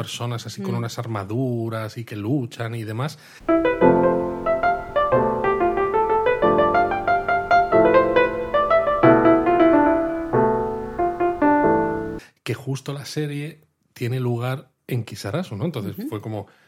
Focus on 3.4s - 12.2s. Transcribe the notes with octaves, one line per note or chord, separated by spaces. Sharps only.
E4
B4
F2 C3 F3 A3 B4
C5
E5
F5
D5
B2 A3 C5
G4
F4
G4
A4
A4
B4
G2 F3 A3 D5
D5
F5
G5
F5
F5
F5
A2 F3 A3 E5
B4
C5
B4
D5
E5
D5
B2 A3 E4
E4
F4
E4
D4
E4
B2 A3
F4
F4
D4
G2 E3 A3